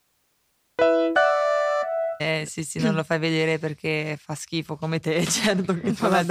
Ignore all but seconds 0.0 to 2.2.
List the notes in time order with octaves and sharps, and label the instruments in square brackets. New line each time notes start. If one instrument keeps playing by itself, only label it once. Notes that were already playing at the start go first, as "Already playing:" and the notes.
[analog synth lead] E4 [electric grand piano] B4 E5
[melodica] D5 [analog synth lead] E5 [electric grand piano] F#5 F#6